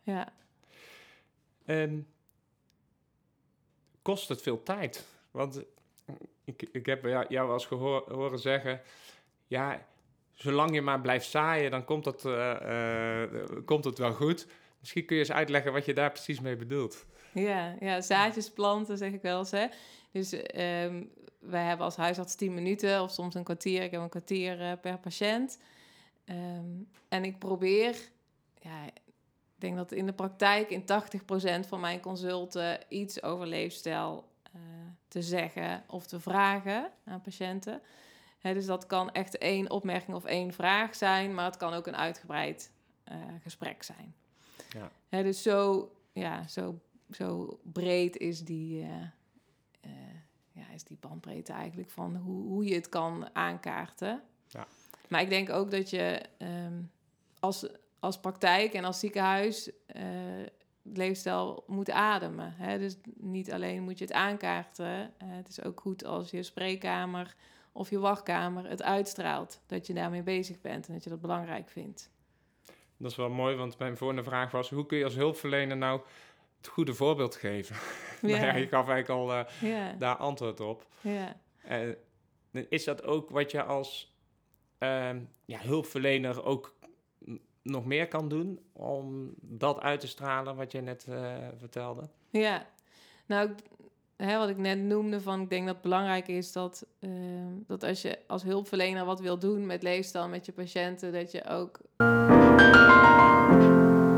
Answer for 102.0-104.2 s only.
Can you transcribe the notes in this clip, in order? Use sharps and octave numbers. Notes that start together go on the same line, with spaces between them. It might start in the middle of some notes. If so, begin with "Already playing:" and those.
Already playing: A#2 A#3 F6
E2 C3 E3 A#3 D4
G6
F6
C6
A#5
C6
C3 F3 A3 C4